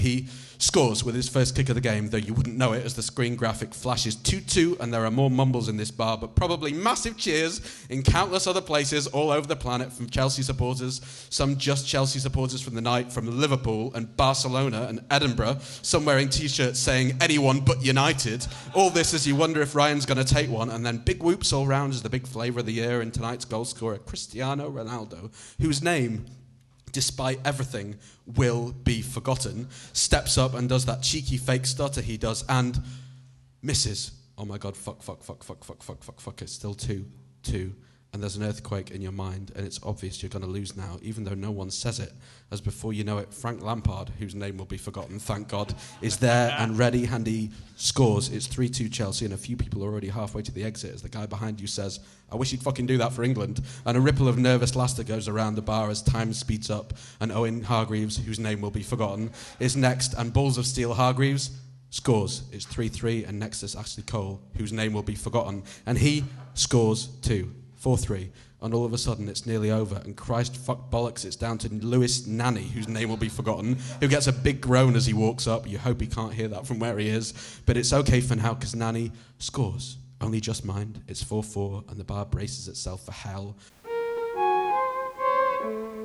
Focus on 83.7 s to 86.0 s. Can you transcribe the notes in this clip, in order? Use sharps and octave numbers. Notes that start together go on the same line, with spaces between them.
A#4
F#4 G#5
C5
C5 C#5
A3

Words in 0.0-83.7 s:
he scores with his first kick of the game, though you wouldn't know it as the screen graphic flashes 2 2, and there are more mumbles in this bar, but probably massive cheers in countless other places all over the planet from Chelsea supporters, some just Chelsea supporters from the night, from Liverpool and Barcelona and Edinburgh, some wearing t shirts saying anyone but United. All this as you wonder if Ryan's going to take one, and then big whoops all round as the big flavour of the year in tonight's goal scorer, Cristiano Ronaldo, whose name despite everything, will be forgotten, steps up and does that cheeky fake stutter he does and misses. Oh my god, fuck, fuck, fuck, fuck, fuck, fuck, fuck, fuck. It's still 2 2. And there's an earthquake in your mind, and it's obvious you're going to lose now, even though no one says it. As before you know it, Frank Lampard, whose name will be forgotten, thank God, is there and ready, handy, scores. It's 3 2 Chelsea, and a few people are already halfway to the exit as the guy behind you says, I wish you'd fucking do that for England. And a ripple of nervous laughter goes around the bar as time speeds up, and Owen Hargreaves, whose name will be forgotten, is next, and Bulls of Steel Hargreaves scores. It's 3 3, and next is Ashley Cole, whose name will be forgotten, and he scores too. 4 3. And all of a sudden it's nearly over. And Christ fuck bollocks, it's down to Lewis Nani, whose name will be forgotten, who gets a big groan as he walks up. You hope he can't hear that from where he is. But it's okay for now because Nani scores. Only just mind. It's 4 4, and the bar braces itself for hell